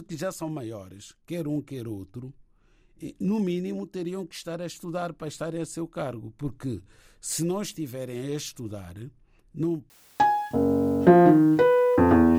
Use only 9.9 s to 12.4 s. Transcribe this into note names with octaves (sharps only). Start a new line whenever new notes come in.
G#5
F#1
F3
D#3
B4
F2
E2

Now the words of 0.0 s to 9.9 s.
que já são maiores, quer um, quer outro, no mínimo teriam que estar a estudar para estarem a seu cargo, porque se não estiverem a estudar, não